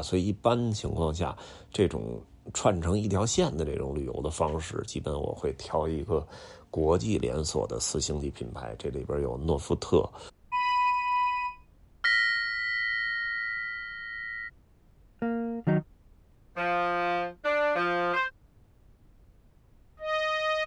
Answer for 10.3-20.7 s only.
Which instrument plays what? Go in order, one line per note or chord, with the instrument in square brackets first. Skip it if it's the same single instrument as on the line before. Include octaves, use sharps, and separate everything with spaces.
[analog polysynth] B5 D#7
[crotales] F6 A#6 B6
[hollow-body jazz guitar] A#3
D#3 F#3 D#4
[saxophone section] F3
D4
F3
C5
[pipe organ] D#5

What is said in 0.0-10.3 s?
所以一般情况下，这种。串成一条线的这种旅游的方式，基本我会挑一个国际连锁的四星级品牌，这里边有诺富特，